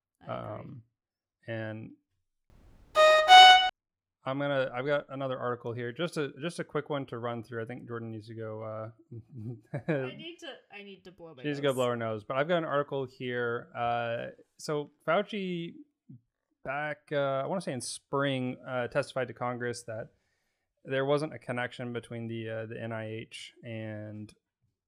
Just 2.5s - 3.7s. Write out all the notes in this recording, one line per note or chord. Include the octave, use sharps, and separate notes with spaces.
D#5
F#5